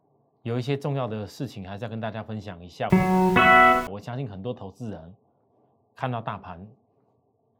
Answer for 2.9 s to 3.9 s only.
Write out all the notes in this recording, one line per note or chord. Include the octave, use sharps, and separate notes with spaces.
F#3
B3 F#4 E5